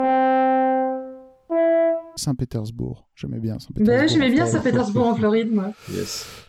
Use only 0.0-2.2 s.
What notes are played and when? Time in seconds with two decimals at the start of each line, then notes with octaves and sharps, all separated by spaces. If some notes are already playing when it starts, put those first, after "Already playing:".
Already playing: C4
1.51 E4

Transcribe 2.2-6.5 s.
Saint-Pétersbourg. J'aimais bien Saint-Pétersbourg. Ben, j'aimais bien Saint-Pétersbourg en Floride, moi. Yes.